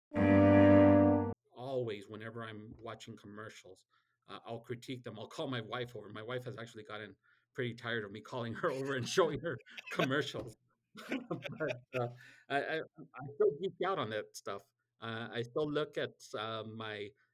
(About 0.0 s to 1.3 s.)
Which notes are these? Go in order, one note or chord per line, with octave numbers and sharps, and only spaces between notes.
G2 A#3 B3 D4